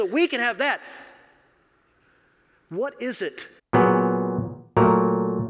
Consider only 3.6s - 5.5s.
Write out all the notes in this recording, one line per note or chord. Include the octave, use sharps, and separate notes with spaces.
A#2 F#3 B3 G#4 F#5
A#2 F#3 A3 A#4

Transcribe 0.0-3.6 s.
that we can have that. What is it?